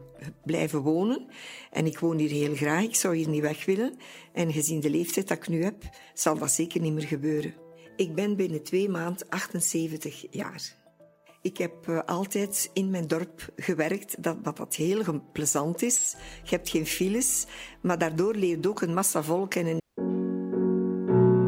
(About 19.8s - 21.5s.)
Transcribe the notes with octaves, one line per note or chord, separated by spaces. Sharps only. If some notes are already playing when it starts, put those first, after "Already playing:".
F#3 A#3 C#4
F#3 A#3 C#4
B2 F#3 A3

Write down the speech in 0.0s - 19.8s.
blijven wonen. En ik woon hier heel graag, ik zou hier niet weg willen. En gezien de leeftijd dat ik nu heb, zal dat zeker niet meer gebeuren. Ik ben binnen twee maanden 78 jaar. Ik heb uh, altijd in mijn dorp gewerkt, dat, dat dat heel plezant is. Je hebt geen files, maar daardoor leerde ook een massa volk kennen.